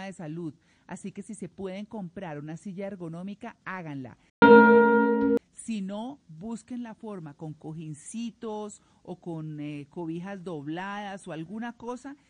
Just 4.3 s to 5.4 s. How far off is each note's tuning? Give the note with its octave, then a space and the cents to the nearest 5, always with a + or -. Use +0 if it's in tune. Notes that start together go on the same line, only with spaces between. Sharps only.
A3 +0 C#4 -10 A#4 +20